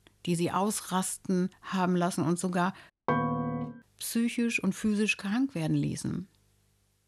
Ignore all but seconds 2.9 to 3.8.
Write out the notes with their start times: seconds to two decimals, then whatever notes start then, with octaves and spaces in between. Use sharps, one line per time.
3.08 D#1 B3 F5 B5 C#6 G6